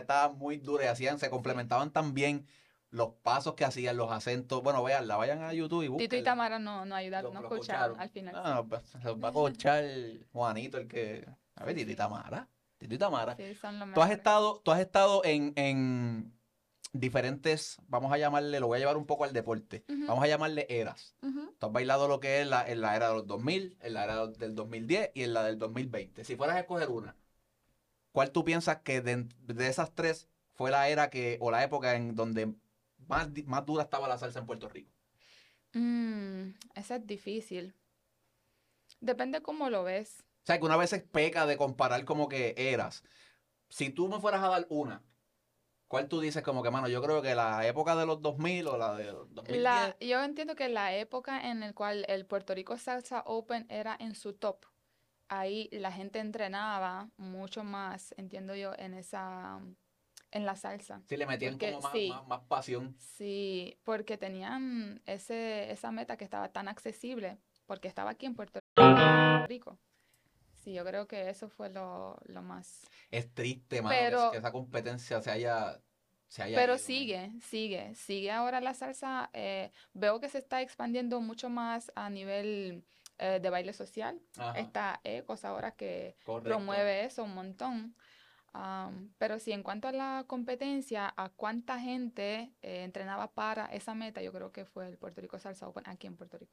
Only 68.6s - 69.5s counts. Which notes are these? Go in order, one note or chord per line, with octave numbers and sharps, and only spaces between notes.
C3 F#3 A#4 G5 A#5
D#3 B3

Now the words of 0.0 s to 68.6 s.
Estaba muy dura y hacían, se complementaban tan bien los pasos que hacían, los acentos. Bueno, veanla, vayan a YouTube y Tito y. Tamara no, no ayudaron, no escucharon al final. No, pues, se los va a coachar Juanito, el que. A ver, Tito y Tamara. Tito y Tamara. Sí, son los Tú has estado, tú has estado en, en, diferentes, vamos a llamarle, lo voy a llevar un poco al deporte, vamos a llamarle eras. Ujú. Tú has bailado lo que es la, en la era de los 2000, en la era del 2010 y en la del 2020. Si fueras a escoger una, ¿cuál tú piensas que de, de esas tres fue la era que, o la época en donde más, más dura estaba la salsa en Puerto Rico? Mm, esa es difícil. Depende cómo lo ves. O sea, que una vez se peca de comparar como que eras. Si tú me fueras a dar una, ¿cuál tú dices como que, mano, yo creo que la época de los 2000 o la de los 2010? La, yo entiendo que la época en la cual el Puerto Rico Salsa Open era en su top, ahí la gente entrenaba mucho más, entiendo yo, en esa, en la salsa. Sí, le metían Porque como más, sí. más, más pasión. Sí, porque tenían ese, esa meta que estaba tan accesible, porque estaba aquí en Puerto